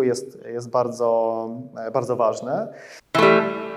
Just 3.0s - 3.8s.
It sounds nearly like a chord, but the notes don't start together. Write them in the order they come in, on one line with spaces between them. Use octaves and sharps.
E3 A3 G3